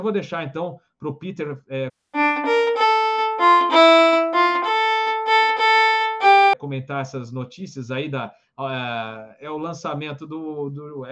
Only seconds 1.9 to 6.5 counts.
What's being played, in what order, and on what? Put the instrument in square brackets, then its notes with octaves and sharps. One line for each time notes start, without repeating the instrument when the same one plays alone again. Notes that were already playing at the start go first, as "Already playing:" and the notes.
[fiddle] D4
A#4
A4
F4
E4
F4
A4
A4
A4
G4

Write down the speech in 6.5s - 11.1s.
comentar essas notícias aí da é, é o lançamento do, do